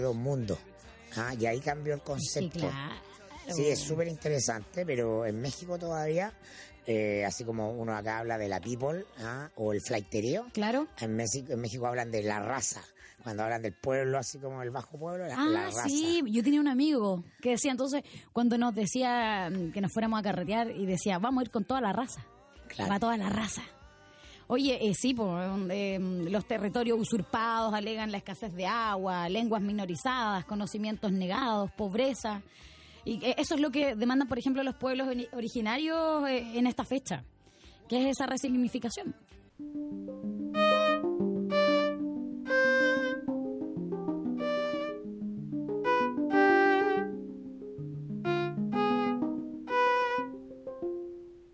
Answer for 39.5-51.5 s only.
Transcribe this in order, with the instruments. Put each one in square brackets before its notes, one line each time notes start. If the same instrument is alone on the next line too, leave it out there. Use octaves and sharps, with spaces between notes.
[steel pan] D4
D4
G3
C5
G#3
D4
[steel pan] G#3 [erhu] D#5
[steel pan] C5
D4
F4
G3
G3
[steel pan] G3 [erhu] D5
[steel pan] D4
D4
D4
B3
B3
[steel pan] D4 [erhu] C5
[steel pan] B3
D4
C4
D#4
C4
G#4
D#4
F3
G4
D#4
B3
[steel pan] B4 [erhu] D5
[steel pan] G4
D#4
G#4
G#3
G#3
D3
D4
G#4
[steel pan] F4 [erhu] B4
[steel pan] B3
D4
[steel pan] D4 [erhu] G4
[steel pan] F4
D4
G#4
G3
C4
C4
C4
G#4
D3
D3
G#3
[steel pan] D3 [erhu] F4
[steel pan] D3
G#3
[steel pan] B3 [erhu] G#4
[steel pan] B3
B3
D#4
D#4
D#4
[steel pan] G4 [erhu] B4
[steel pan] C5
C5
C4
G4
C5
C5
F4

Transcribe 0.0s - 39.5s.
dos mundos. Ah, y ahí cambió el Sí, concepto. claro. Sí, es súper interesante, pero en México todavía, eh, así como uno acá habla de la people ah, o el flighterío, Claro. en México, en México hablan de la raza. Cuando hablan del pueblo, así como el bajo pueblo, la, la Ah, raza. sí, yo tenía un amigo que decía entonces, cuando nos decía mm, que nos fuéramos a carretear y decía, vamos a ir con toda la raza, Claro. va toda la raza. Oye, eh, sí, pues, eh, los territorios usurpados alegan la escasez de agua, lenguas minorizadas, conocimientos negados, pobreza. Y eh, eso es lo que demandan, por ejemplo, los pueblos ori- originarios eh, en esta fecha, que es esa resignificación.